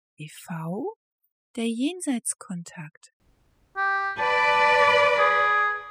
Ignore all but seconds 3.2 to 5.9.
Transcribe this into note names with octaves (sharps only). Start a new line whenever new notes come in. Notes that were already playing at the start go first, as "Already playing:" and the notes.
G4
B4 D5 A5
G#4